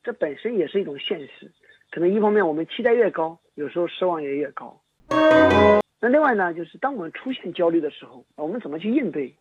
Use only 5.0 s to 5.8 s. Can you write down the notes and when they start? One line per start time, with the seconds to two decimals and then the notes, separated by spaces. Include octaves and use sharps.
5.11 D#4 C#5
5.31 F#2 B4
5.50 G#3 B4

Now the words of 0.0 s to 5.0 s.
这本身也是一种现实。可能一方面我们期待越高，有时候失望也越高。